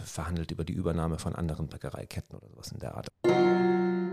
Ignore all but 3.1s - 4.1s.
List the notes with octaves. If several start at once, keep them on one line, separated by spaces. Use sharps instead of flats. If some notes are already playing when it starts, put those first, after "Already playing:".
F#3 F4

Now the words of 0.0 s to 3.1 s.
verhandelt über die Übernahme von anderen Bäckereiketten oder sowas in der Art.